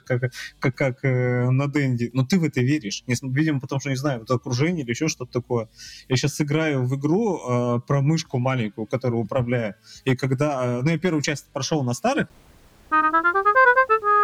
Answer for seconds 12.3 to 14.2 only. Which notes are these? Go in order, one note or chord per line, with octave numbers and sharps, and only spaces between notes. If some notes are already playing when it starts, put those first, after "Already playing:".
D#4
D#4
E4
F4
G4
G#4
C5
B4
C5
A4
G#4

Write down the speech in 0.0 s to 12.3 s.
как, как, как э, на Денди, но ты в это веришь. Не, видимо, потому что, не знаю, это окружение или еще что-то такое. Я сейчас играю в игру э, про мышку маленькую, которую управляю. И когда... Э, ну, я первую часть прошел на старых,